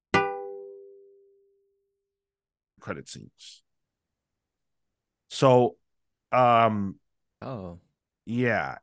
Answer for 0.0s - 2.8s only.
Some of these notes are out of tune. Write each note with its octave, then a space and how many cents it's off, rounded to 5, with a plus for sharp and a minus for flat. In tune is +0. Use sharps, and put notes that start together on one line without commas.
G4 +20 B4 +0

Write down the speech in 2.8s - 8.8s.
credit scenes so um Oh, yeah